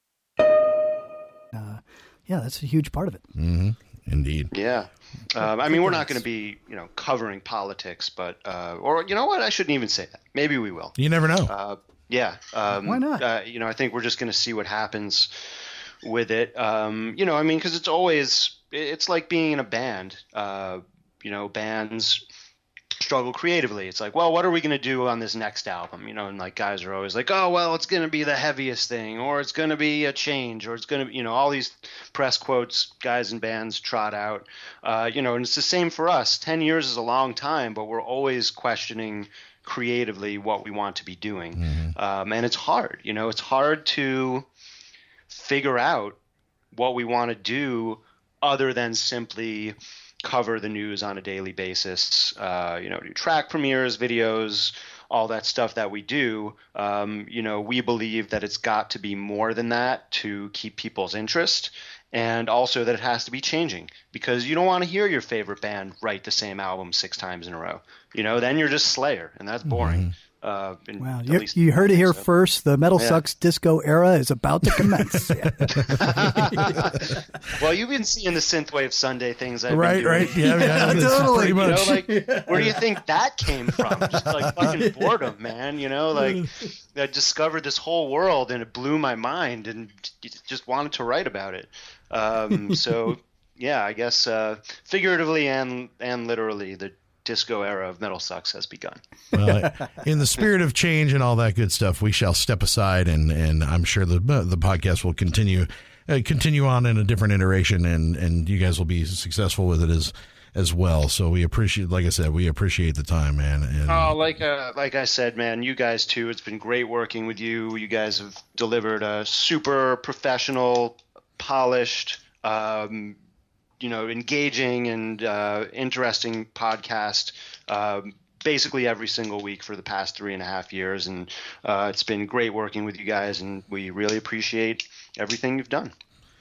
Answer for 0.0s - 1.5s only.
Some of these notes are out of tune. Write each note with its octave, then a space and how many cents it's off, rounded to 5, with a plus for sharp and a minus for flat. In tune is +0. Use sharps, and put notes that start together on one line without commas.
D#5 -20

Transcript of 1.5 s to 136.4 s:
Uh, yeah, that's a huge part of it. indeed. Yeah. Um, I mean, we're not going to be, you know, covering politics, but, uh, or you know what? I shouldn't even say that. Maybe we will. You never know. Uh, yeah. Um, Why not? Uh, you know, I think we're just going to see what happens with it. Um, you know, I mean, because it's always, it's like being in a band. Uh, you know, bands struggle creatively. It's like, well, what are we going to do on this next album? You know, and like guys are always like, oh, well, it's going to be the heaviest thing, or it's going to be a change, or it's going to, be you know, all these press quotes guys and bands trot out. Uh, you know, and it's the same for us. Ten years is a long time, but we're always questioning creatively what we want to be doing, um, and it's hard. You know, it's hard to figure out what we want to do other than simply cover the news on a daily basis. Uh, you know, do track premieres, videos, all that stuff that we do. Um, you know, we believe that it's got to be more than that to keep people's interest. And also that it has to be changing because you don't want to hear your favorite band write the same album six times in a row. You know, then you're just Slayer, and that's boring. Uh, in- Wow, you, you heard it here so. first. The Metal Yeah. Sucks disco era is about to commence. Well, you've been seeing the synthwave Sunday things, I've right, right. Yeah, yeah, that's totally. pretty You know, like where do you think that came from? Just like fucking boredom, man. You know, like I discovered this whole world and it blew my mind, and just wanted to write about it. Um, so yeah, I guess uh, figuratively and and literally, the disco era of metal sucks has begun. Well, in the spirit of change and all that good stuff, we shall step aside, and, and I'm sure the the podcast will continue uh, continue on in a different iteration, and, and you guys will be successful with it as as well. So we appreciate, like I said, we appreciate the time, man. And Oh, like uh, like I said, man, you guys too. It's been great working with you. You guys have delivered a super professional, polished, um, you know, engaging and uh, interesting podcast. Um, basically every single week for the past three and a half years, and uh, it's been great working with you guys, and we really appreciate everything you've done.